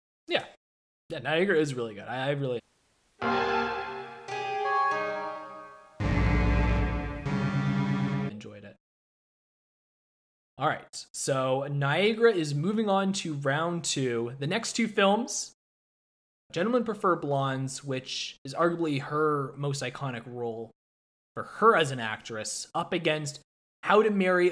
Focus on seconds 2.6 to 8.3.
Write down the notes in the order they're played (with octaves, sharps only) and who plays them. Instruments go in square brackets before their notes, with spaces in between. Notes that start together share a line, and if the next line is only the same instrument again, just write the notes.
[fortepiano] C2 A#3 C5 [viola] G4 [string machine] G#5 A5
[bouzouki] G4 G#4
[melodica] C#5 G#5
[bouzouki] G3 [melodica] D#4
[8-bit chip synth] A#1 G#2 [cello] D3
[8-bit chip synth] C#3 [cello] G3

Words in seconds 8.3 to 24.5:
enjoyed it. All right, so Niagara is moving on to round two. The next two films Gentlemen Prefer Blondes, which is arguably her most iconic role for her as an actress, up against How to Marry